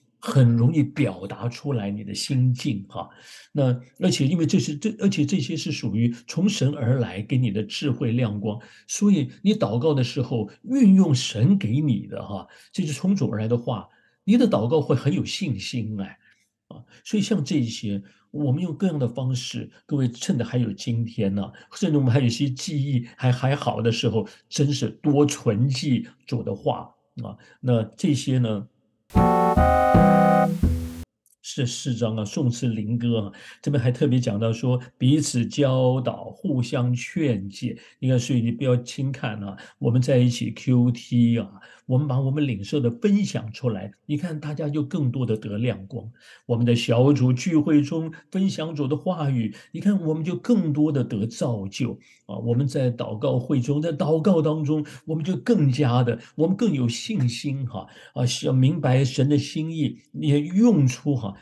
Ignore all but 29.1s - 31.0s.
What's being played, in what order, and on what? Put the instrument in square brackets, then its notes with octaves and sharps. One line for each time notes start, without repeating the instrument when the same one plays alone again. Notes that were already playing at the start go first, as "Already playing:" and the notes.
[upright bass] F3 A#3 [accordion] G3 F#4 A4
[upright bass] D#2 [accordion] C4 D#5 F#5
[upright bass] E3 G3
E2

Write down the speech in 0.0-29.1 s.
很容易表达出来你的心境哈，那而且因为这是这，而且这些是属于从神而来给你的智慧亮光，所以你祷告的时候运用神给你的哈，这是从主而来的话，你的祷告会很有信心哎，啊，所以像这些，我们用各样的方式，各位趁着还有今天呢，甚至我们还有一些记忆还还好的时候，真是多存记主的话啊，那这些呢？